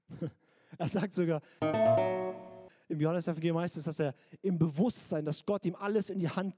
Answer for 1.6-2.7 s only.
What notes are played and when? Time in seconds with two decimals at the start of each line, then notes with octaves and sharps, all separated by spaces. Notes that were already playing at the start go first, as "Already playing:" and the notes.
1.62 D#3
1.74 A3
1.85 A#2
1.97 F#3